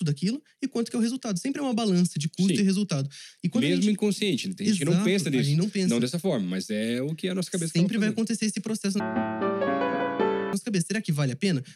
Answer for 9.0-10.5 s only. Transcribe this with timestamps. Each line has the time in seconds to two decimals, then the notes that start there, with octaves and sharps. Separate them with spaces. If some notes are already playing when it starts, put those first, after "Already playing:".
Already playing: A2 F#3
9.16 A2
9.41 G3 D5
9.61 C#5
9.67 C#3
9.81 B4
9.93 C#3
10.00 B4
10.19 G3 A4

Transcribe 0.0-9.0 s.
daquilo e quanto que é o resultado. Sempre é uma balança de custo Sim. e resultado. E a Mesmo gente, inconsciente, tem gente que não Exato, pensa a nisso. gente não pensa. dessa forma, mas é o que a nossa cabeça sempre vai acontecer esse processo na